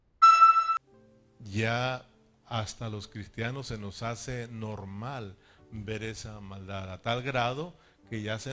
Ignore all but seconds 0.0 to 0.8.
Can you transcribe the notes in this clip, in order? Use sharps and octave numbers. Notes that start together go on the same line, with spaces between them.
E6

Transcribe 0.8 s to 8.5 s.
ya hasta los cristianos se nos hace normal ver esa maldad, a tal grado que ya,